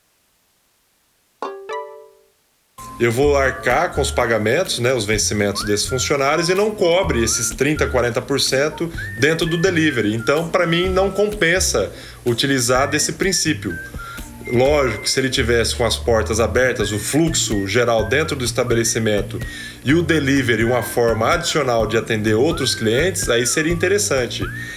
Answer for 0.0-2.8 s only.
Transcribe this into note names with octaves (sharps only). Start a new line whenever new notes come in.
G4 C#5
A4 D5 B5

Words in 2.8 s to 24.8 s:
eu vou arcar com os pagamentos, né, os vencimentos desses funcionários e não cobre esses 30, 40% dentro do delivery. Então, para mim, não compensa utilizar desse princípio. Lógico que se ele tivesse com as portas abertas, o fluxo geral dentro do estabelecimento e o delivery uma forma adicional de atender outros clientes, aí seria interessante.